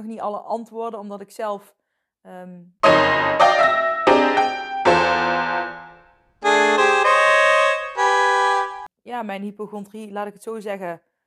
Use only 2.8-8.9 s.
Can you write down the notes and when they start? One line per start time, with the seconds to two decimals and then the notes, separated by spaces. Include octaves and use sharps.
2.83 F#1 F2 D#4 C#5 D#5 C6
3.40 D5 D#5 F5 G5
3.59 E5 E6 A#6
4.07 C4 D4 G4 G#4 D#5 A#5
4.37 G5
4.85 E2 F4 A4 C5
6.45 A3 D4 G#4
6.78 G4 G#4 C5
7.04 C5 C#5 D#5
7.98 G4 B4 G#5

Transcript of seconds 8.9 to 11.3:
ja, mijn hypochondrie, laat ik het zo zeggen,